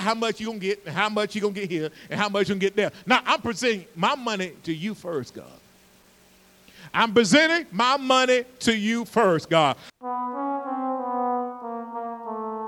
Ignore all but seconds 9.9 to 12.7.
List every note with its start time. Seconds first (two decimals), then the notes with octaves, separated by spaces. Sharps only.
10.03 B3
10.35 C#4
10.66 C4
10.99 B3
11.62 A#3
11.94 A#3
12.26 A3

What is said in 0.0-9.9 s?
how much you're going to get and how much you're going to get here and how much you're going to get there. Now, I'm presenting my money to you first, God. I'm presenting my money to you first, God.